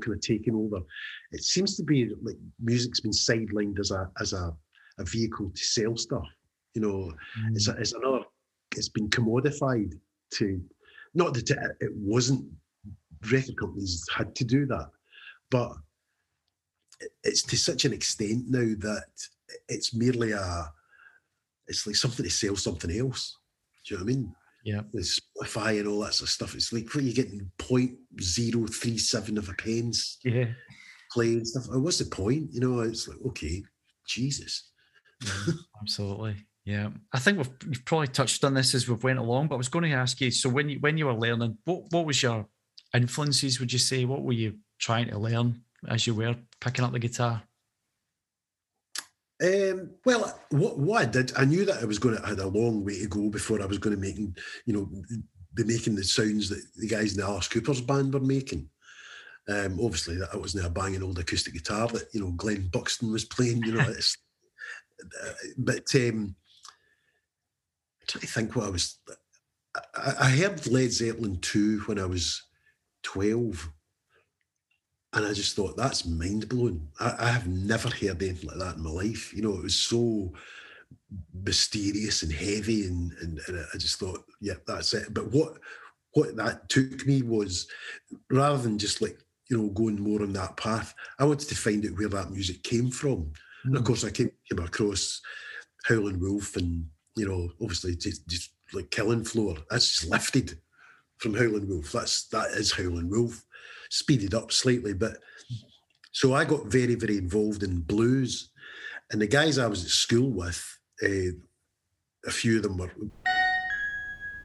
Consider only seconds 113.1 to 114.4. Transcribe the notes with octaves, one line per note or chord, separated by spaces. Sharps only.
F#5 A#6
G#6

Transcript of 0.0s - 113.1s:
kind of taken over, it seems to be like music's been sidelined as a as a a vehicle to sell stuff. You know, mm. it's, a, it's another, it's been commodified to, not that it, it wasn't, record companies had to do that, but it's to such an extent now that it's merely a, it's like something to sell something else. Do you know what I mean? Yeah. With Spotify and all that sort of stuff. It's like where you getting 0.037 of a pence yeah. play and stuff. Oh, what's the point? You know, it's like, okay, Jesus. Yeah, absolutely. Yeah, I think we've, we've, probably touched on this as we've went along. But I was going to ask you. So when you when you were learning, what what was your influences? Would you say what were you trying to learn as you were picking up the guitar? Um, well, what, what I did, I knew that I was going to I had a long way to go before I was going to make, you know, be making the sounds that the guys in the Alice Cooper's band were making. Um, obviously, that wasn't a banging old acoustic guitar that you know Glen Buxton was playing. You know, it's but um, I'm trying to think what I was. I, I heard Led Zeppelin 2 when I was 12. And I just thought, that's mind blowing. I, I have never heard anything like that in my life. You know, it was so mysterious and heavy. And, and, and I just thought, yeah, that's it. But what what that took me was rather than just like, you know, going more on that path, I wanted to find out where that music came from. Mm. And of hmm. course, I came, came across Howlin' Wolf and, you know, obviously just, just like Killing Floor. That's just lifted from Howlin' Wolf. That's, that is Howlin' Wolf. Speeded up slightly. But so I got very, very involved in blues. And the guys I was at school with, uh, a few of them were